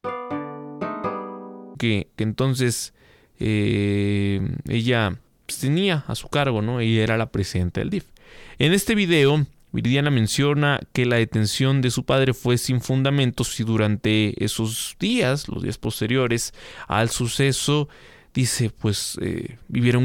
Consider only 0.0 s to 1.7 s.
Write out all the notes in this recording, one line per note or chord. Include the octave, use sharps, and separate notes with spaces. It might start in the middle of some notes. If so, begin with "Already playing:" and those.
B3 D5 F5
D3 D5
G#3 A3 D#4
G3 B3 G#4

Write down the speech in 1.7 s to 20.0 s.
que, entonces ella pues, tenía a su cargo, ¿no? Ella era la presidenta del DIF. En este video Viridiana menciona que la detención de su padre fue sin fundamentos y durante esos días, los días posteriores al suceso, dice, pues eh, vivieron